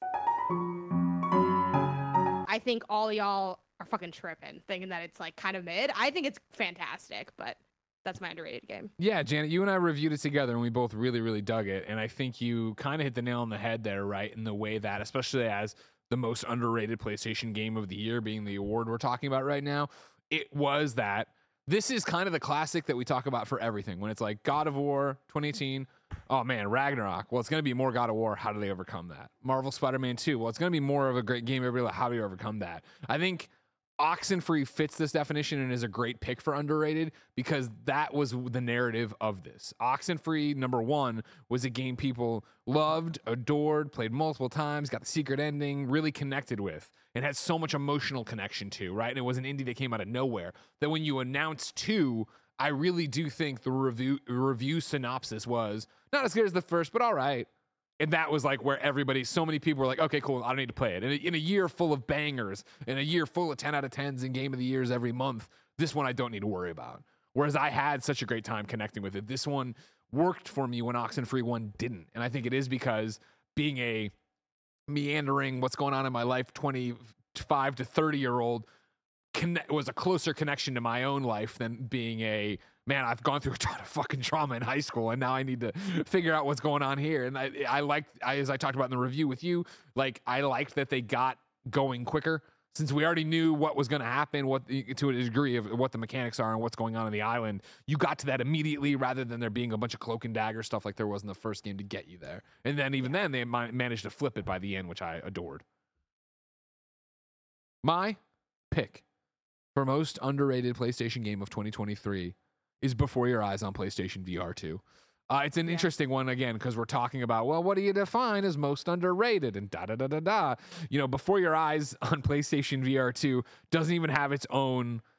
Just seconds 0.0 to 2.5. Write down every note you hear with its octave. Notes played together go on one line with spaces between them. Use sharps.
F#5
G#5
A#5
B5
F3 C#6
F2
C#6
F#2 B5
C#3 G#5
F#2 A#5
G#5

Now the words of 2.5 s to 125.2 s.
I think all y'all are fucking tripping, thinking that it's like kind of mid. I think it's fantastic, but that's my underrated game. Yeah, Janet, you and I reviewed it together and we both really, really dug it. And I think you kind of hit the nail on the head there, right? In the way that, especially as the most underrated PlayStation game of the year being the award we're talking about right now, it was that this is kind of the classic that we talk about for everything. When it's like God of War 2018, oh man, Ragnarok. Well, it's going to be more God of War. How do they overcome that? Marvel Spider Man 2. Well, it's going to be more of a great game. Everybody, like, how do you overcome that? I think Oxenfree fits this definition and is a great pick for underrated because that was the narrative of this. Oxenfree, number one, was a game people loved, adored, played multiple times, got the secret ending, really connected with, and had so much emotional connection to, right? And it was an indie that came out of nowhere. That when you announced two, I really do think the review review synopsis was not as good as the first, but all right. And that was like where everybody, so many people were like, okay, cool, I don't need to play it. In a, in a year full of bangers, in a year full of 10 out of 10s and game of the years every month, this one I don't need to worry about. Whereas I had such a great time connecting with it. This one worked for me when Oxenfree 1 didn't. And I think it is because being a meandering, what's going on in my life, 25 to 30 year old, connect, was a closer connection to my own life than being a man. I've gone through a ton of fucking trauma in high school, and now I need to figure out what's going on here. And I, I liked, I, as I talked about in the review with you, like I liked that they got going quicker since we already knew what was going to happen, what to a degree of what the mechanics are and what's going on in the island, you got to that immediately rather than there being a bunch of cloak and dagger stuff like there was in the first game to get you there. And then even then, they managed to flip it by the end, which I adored. My pick for most underrated PlayStation game of 2023 is Before Your Eyes on PlayStation VR 2. Uh, it's an Yeah. interesting one again because we're talking about well, what do you define as most underrated and da da da da da. You know, Before Your Eyes on PlayStation VR 2 doesn't even have its own